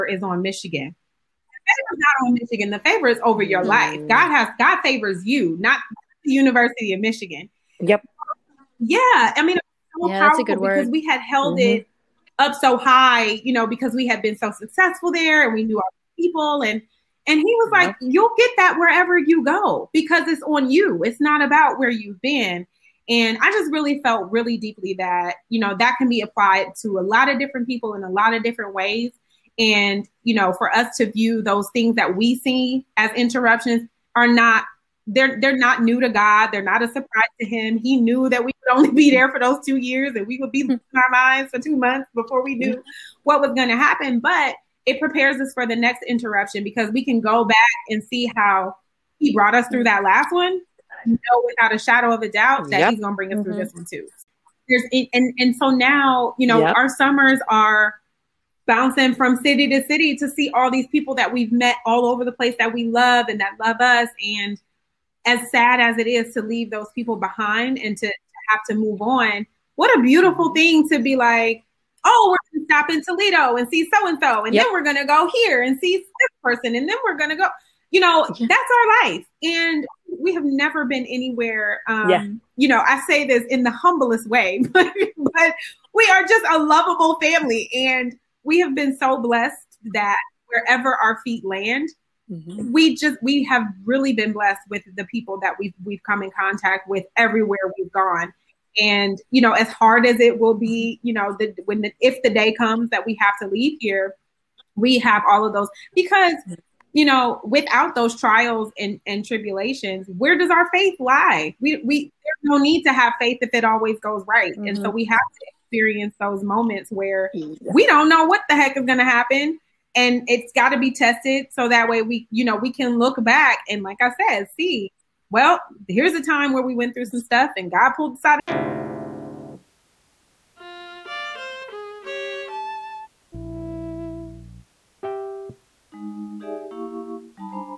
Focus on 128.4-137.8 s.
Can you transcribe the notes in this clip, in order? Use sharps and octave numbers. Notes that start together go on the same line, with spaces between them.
D2 G#2 C3 E4 F4
F4
D5 F5
C5
G#4
G4 C#5
A5
A#1 E4
G4 E5 G5
G#3 D#4
D#4 G4 G#4 D5 E5 G#5
G4
A#3 E4 G4 F5 C#6
G3 D#4 A5 B5
D4 C5 G#5 A#5 B5